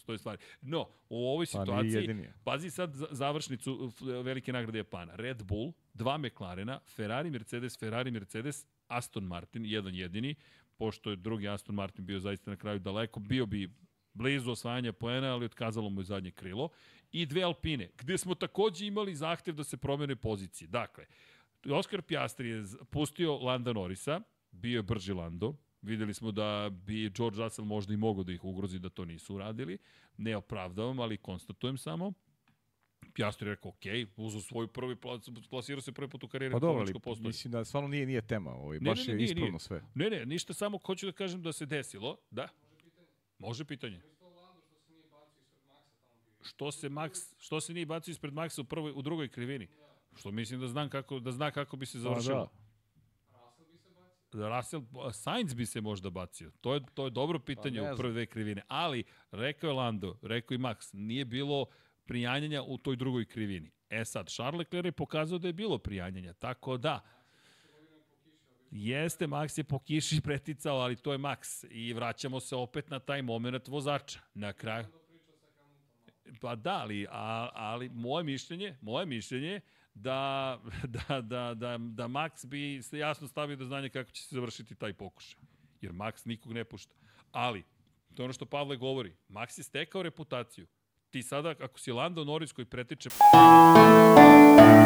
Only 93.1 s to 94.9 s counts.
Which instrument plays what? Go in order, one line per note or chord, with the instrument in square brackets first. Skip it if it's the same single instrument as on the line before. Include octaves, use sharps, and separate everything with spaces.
[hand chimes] G#5
[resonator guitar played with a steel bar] E3 [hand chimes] F#5
[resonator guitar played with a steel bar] A3
[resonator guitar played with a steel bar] D4 [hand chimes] F#5
[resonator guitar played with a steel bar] A2 [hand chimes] E5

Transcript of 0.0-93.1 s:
stoji stvari. No, u ovoj Pa situaciji, pazi sad za- završnicu velike nagrade Japana. Red Bull, dva McLarena, Ferrari, Mercedes, Ferrari, Mercedes, Aston Martin, jedan jedini, pošto je drugi Aston Martin bio zaista na kraju daleko, bio bi blizu osvajanja poena, ali otkazalo mu je zadnje krilo. I dve Alpine, gde smo takođe imali zahtev da se promene pozicije. Dakle, Oskar Pjastri je pustio Landa Norisa, bio je brži Lando, Videli smo da bi George Russell možda i mogao da ih ugrozi da to nisu uradili. Ne opravdavam, ali konstatujem samo. Pjastri je rekao, ok, uzao svoj prvi plac, plasirao se prvi put u karijeri Pa dobro, ali postoji. mislim da stvarno nije, nije tema, ovaj, Ne, baš ne, ne, je ispravno nije. sve. Ne, ne, ništa, samo hoću da kažem da se desilo. Da? Može pitanje. Što se Max, što se nije bacio ispred Maxa u prvoj u drugoj krivini? Što mislim da znam kako da zna kako bi se završilo. da. Russell bi se bacio. Russell, Sainz bi se možda bacio. To je, to je dobro pitanje Pa u prve dve krivine. Ali, rekao je Lando, rekao i Max, nije bilo prijanjanja u toj drugoj krivini. E sad, Charles Leclerc je pokazao da je bilo prijanjanja, tako da, Jeste, Max je po kiši preticao, ali to je Max. I vraćamo se opet na taj moment vozača. Na kraju... Pa da, ali, a, ali moje mišljenje, moje mišljenje da, da, da, da, da Max bi se jasno stavio do znanja kako će se završiti taj pokušaj. Jer Max nikog ne pušta. Ali, to je ono što Pavle govori, Max je stekao reputaciju. Ti sada, ako si Lando Norris koji pretiče